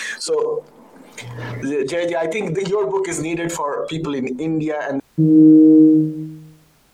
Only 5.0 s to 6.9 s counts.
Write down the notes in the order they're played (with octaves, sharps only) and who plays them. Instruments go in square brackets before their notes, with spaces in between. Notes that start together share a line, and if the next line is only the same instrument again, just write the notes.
[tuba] D#3